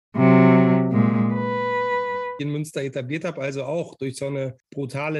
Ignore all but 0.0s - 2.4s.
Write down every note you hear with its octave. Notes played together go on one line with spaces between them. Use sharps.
C3 F#3
A#2 G#3
B4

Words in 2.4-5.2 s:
in Münster etabliert habe, also auch durch so eine brutale